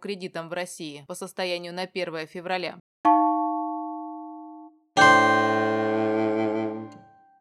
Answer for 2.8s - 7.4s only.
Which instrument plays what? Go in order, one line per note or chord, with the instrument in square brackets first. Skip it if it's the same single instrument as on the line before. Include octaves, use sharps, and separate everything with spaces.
[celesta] D#4 F5 A5 C#6
[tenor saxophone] A2 [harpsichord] D4 C5 [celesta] G5 G6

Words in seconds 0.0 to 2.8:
кредитам в России по состоянию состоянию на 1 февраля